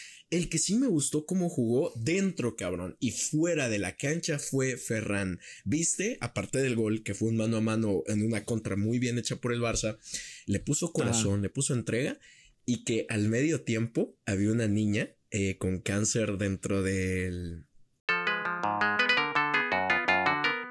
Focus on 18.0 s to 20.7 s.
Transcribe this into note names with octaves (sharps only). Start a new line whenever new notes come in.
F3 A4
G#3 B4
F3
G#2
G#3
B3 B4
B4
D3 A#4
D3 A4
B3 G#4
F#2 F#4
B3 F4
F#2 F4
D3 F#4
B3 A#4